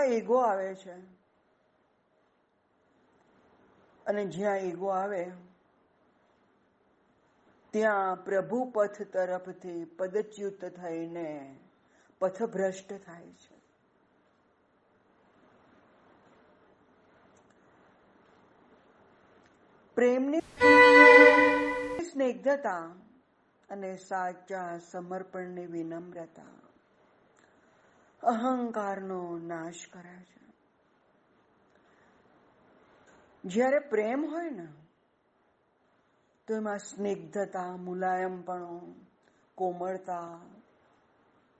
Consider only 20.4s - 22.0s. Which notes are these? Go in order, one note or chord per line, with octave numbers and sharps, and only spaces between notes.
D4 B4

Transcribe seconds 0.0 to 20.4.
ઈગો આવે છે. અને જ્યાં ઈગો આવે ત્યાં પ્રભુ પથ તરફથી પદચ્યુત થઈને પથભ્રષ્ટ થાય છે. પ્રેમની